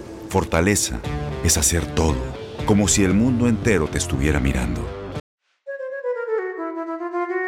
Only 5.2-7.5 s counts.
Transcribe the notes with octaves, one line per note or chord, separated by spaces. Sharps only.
C#5
C5
C#5
B4
A#4
A4
F#4
E4
E4
E4
F4
F4
F#4